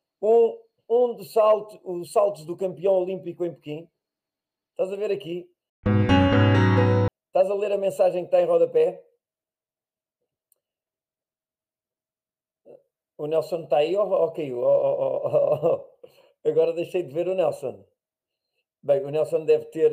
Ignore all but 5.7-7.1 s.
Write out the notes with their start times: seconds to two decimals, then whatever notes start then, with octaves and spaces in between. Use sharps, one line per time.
5.86 G#2 B2
6.09 F#2 C#4
6.32 G#2 B2
6.55 F#3
6.77 B3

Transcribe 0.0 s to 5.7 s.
um, um dos salto, os saltos do campeão olímpico em Pequim. Estás a ver aqui?